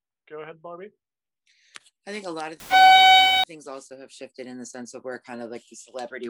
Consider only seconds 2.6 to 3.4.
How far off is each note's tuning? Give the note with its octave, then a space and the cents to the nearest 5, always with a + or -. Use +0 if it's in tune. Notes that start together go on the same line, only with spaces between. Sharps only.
F#5 +35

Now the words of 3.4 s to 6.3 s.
things also have shifted in the sense of we're kind of like the celebrity